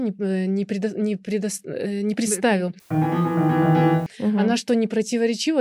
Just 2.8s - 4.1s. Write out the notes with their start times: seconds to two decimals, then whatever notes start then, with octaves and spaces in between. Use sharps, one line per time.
2.90 D#3
3.01 E3
3.12 F3
3.24 E3
3.37 D#3
3.49 E3
3.62 D#3
3.75 E3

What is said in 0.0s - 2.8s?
не, э, не, предо, не, предо, э, не представил.